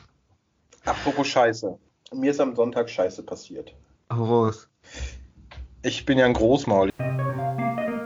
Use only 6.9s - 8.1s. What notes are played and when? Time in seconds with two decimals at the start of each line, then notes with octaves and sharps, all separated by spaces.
6.99 C3 D#5
7.19 C#5
7.29 C3
7.39 F5
7.58 A#3 F5
7.78 D#5
7.88 A#3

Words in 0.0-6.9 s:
Apropos Scheiße. Mir ist am Sonntag Scheiße passiert. was? Ich bin ja ein Großmaul.